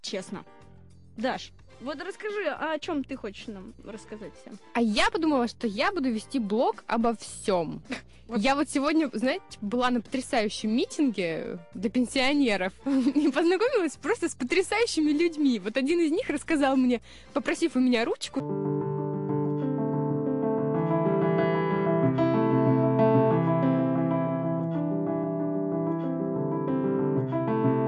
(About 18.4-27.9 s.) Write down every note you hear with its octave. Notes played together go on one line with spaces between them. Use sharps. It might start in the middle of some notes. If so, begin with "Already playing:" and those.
Already playing: D3 D4
G3
D3
D3
D4
G3
D3
D3
C4
A3
D3
D3
C4
A3
D3
E3
E4
G3
E3
E3
E4
G3
E3
C3
E4
A3
C3
C3
E4
A3
C3
E3
E4
C4
E3
E3
E4
C4
E3
E3
D4
G3
E3
E3
D4
G3
E3
E4
C4
G3
D3
E4
C4
G3
D3
C3
E4
A3
C3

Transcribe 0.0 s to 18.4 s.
честно. Даш, вот расскажи, а о чем ты хочешь нам рассказать всем? А я подумала, что я буду вести блог обо всем. Я вот сегодня, знаете, была на потрясающем митинге для пенсионеров и познакомилась просто с потрясающими людьми. Вот один из них рассказал мне, попросив у меня ручку,